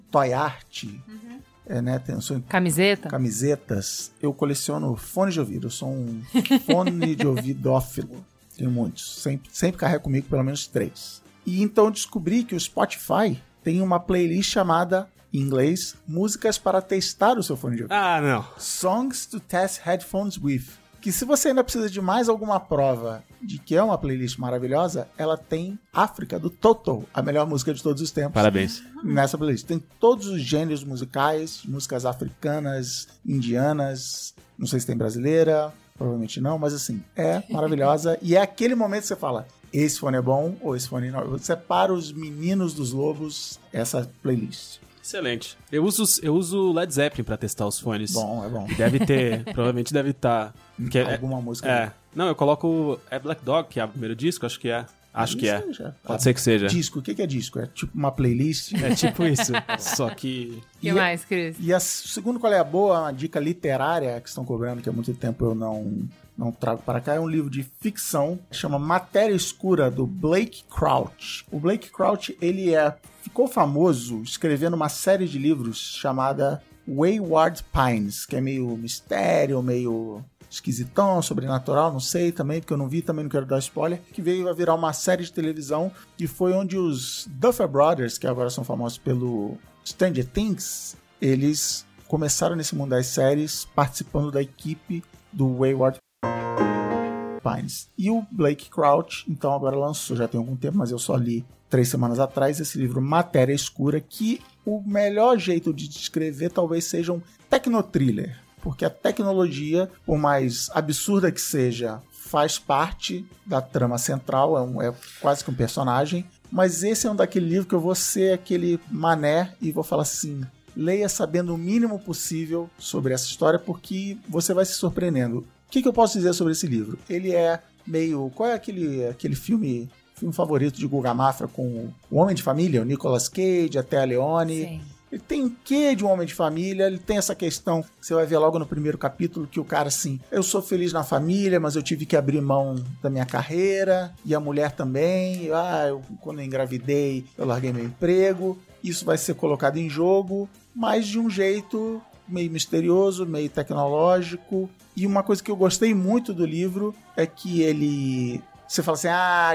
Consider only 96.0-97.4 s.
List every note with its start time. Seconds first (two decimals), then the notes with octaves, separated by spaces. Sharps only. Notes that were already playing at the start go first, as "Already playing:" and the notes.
96.23 A#2 C5
96.40 A#4
96.57 G#3 D#4 C5
96.74 A#4
96.90 A#3 G#4